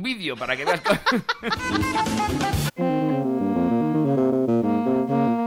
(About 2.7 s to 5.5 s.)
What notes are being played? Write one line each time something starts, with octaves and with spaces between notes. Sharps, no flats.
F3 C4
D#3
D#3
C#3
C3 A#3
G2
F2
A#2
D#3
D#3
C#3
C3
C3
A#2
G#2 A#3
C3
C#3 A#3
A#2